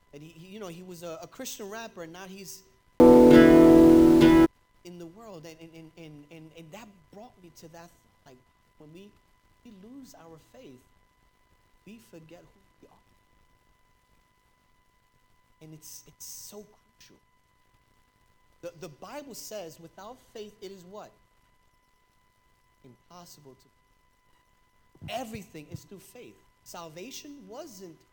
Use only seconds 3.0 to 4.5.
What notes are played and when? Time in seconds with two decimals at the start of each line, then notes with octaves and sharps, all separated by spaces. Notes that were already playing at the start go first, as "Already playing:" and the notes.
Already playing: B2 D3 E3 E4
3.31 E3 B3 E4 B4
4.21 E3 B3 E4 B4